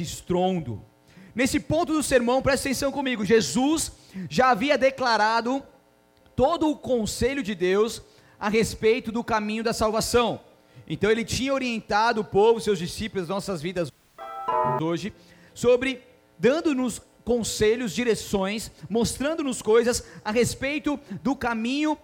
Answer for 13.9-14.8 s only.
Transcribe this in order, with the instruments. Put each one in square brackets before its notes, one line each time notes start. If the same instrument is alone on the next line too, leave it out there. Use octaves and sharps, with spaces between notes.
[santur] E5 G5 E6
[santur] E4 F#4 [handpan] A#4 D#5 [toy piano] A5 B5
[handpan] C#3 A#3 G4